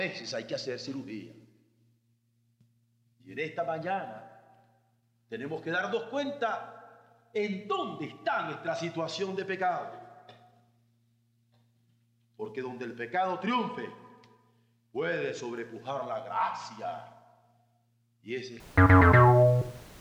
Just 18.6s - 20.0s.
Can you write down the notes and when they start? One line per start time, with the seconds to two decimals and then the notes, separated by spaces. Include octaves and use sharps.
18.77 F#2
18.89 F#2
19.01 F2
19.13 B2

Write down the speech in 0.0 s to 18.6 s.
veces hay que hacer cirugía. Y en esta mañana tenemos que darnos cuenta en dónde está nuestra situación de pecado. Porque donde el pecado triunfe, puede sobrepujar la gracia. Y esa es